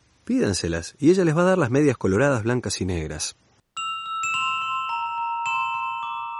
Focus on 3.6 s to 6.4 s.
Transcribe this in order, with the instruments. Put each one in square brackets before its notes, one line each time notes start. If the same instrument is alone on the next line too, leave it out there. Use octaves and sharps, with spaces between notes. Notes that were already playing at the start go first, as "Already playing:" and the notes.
[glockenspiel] E6 F7
E6
E7
C6 F7
C6
A#5
A#5
C6 E7
C6
D6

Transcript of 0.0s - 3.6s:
Pídanselas y ella les va a dar las medias coloradas, blancas y negras.